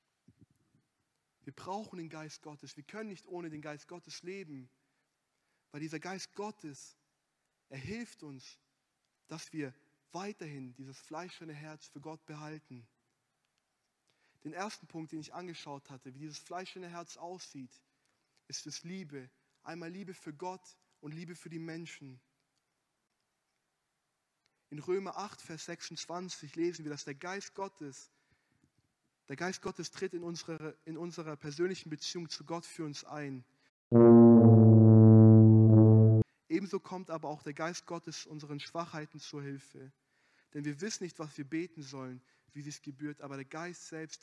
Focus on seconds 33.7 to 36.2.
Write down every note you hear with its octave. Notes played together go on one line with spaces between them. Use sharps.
A#2
A2
A2